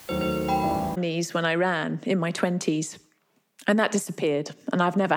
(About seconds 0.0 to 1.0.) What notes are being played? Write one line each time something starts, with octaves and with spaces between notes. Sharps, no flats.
D#2 D#3 F#3 A3 C5
C5
G5 B5
A1 A2 G3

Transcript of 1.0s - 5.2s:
knees when I ran in my 20s. And that disappeared. And I've never